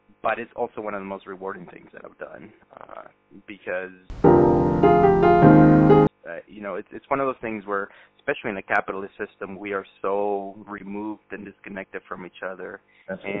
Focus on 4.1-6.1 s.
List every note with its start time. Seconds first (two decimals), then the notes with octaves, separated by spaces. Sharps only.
4.24 F1 F2 D3 F3 G4 A#4
4.83 F4 G#4
5.03 G4
5.22 F4 G#4
5.42 D#2 D#3 G#3 C4
5.90 G#4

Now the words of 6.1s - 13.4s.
uh, you know it's it's one of those things where, especially in a capitalist system, we are so removed and disconnected from each other, Absolutely.